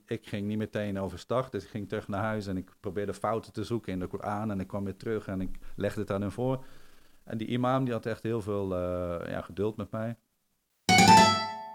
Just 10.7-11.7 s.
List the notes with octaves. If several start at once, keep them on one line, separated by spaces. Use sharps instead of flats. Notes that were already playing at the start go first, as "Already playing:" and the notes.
F#5
G5
A5
E5